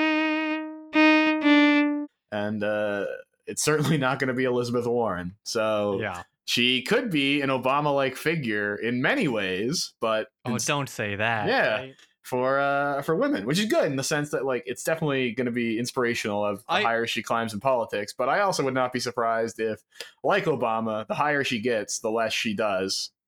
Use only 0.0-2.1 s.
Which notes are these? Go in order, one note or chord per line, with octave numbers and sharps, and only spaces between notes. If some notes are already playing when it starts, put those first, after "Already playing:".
Already playing: D#4
D#4
D4